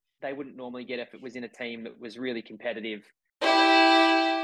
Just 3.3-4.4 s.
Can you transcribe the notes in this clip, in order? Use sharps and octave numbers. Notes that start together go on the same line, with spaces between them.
E4 G4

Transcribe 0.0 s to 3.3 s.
they wouldn't normally get if it was in a team that was really competitive.